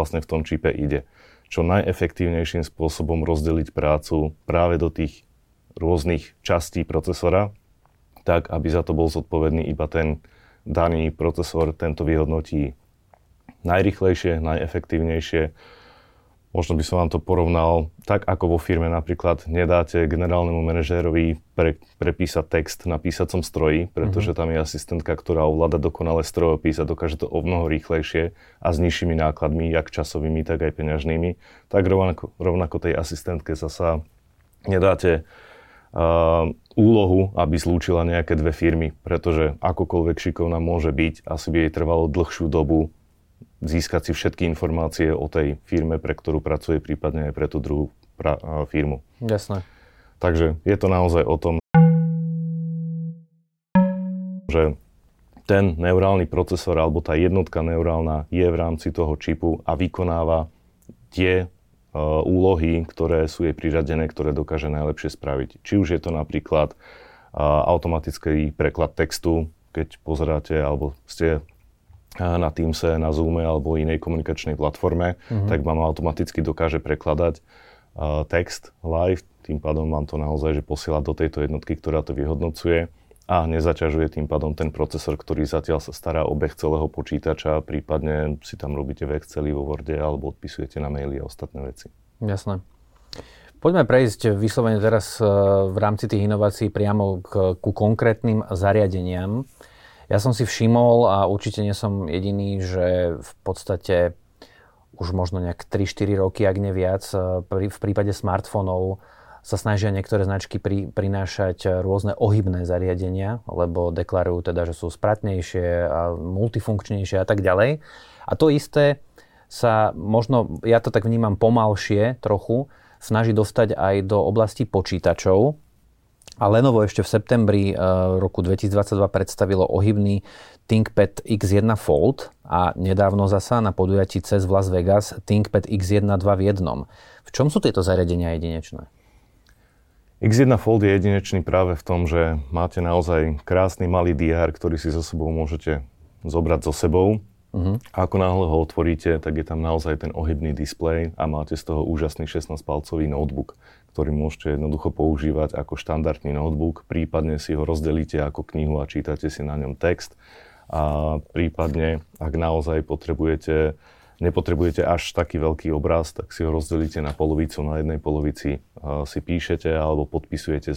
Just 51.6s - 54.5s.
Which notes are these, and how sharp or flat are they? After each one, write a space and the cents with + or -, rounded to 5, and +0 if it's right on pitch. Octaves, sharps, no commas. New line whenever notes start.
E3 -15
F#3 +15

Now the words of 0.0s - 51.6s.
vlastne v tom čipe ide. Čo najefektívnejším spôsobom rozdeliť prácu práve do tých rôznych častí procesora, tak aby za to bol zodpovedný iba ten daný procesor, tento vyhodnotí najrychlejšie, najefektívnejšie. Možno by som vám to porovnal tak, ako vo firme napríklad nedáte generálnemu manažérovi pre, prepísať text na písacom stroji, pretože mm-hmm. tam je asistentka, ktorá ovláda dokonale strojopis a dokáže to o mnoho rýchlejšie a s nižšími nákladmi, jak časovými, tak aj peňažnými. Tak rovnako, rovnako tej asistentke zasa nedáte úlohu, aby zlúčila nejaké dve firmy, pretože akokoľvek šikovná môže byť, asi by jej trvalo dlhšiu dobu získať si všetky informácie o tej firme, pre ktorú pracuje, prípadne aj pre tú druhú pra- firmu. Jasné. Takže je to naozaj o tom,